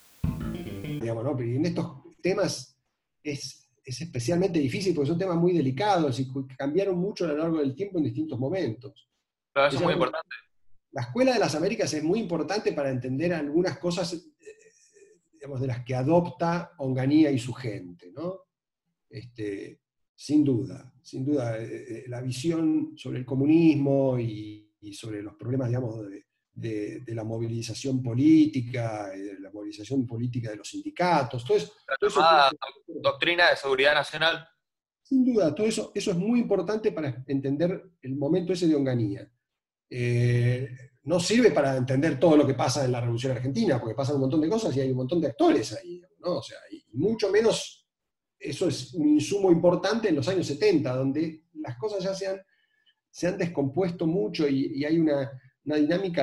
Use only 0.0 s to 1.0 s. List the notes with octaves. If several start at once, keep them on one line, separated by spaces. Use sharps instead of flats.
D#2
A1
F3
G2
D3